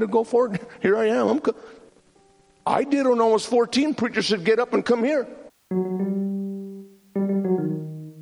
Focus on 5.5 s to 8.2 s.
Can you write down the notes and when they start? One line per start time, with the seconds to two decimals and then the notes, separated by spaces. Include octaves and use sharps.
5.71 F#3
5.85 F#3
5.99 G3
7.16 G3
7.29 G3
7.45 F#3
7.58 D#3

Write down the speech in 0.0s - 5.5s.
to go forward? Here I am. I'm co- I did when I was 14. Preacher said, get up and come here.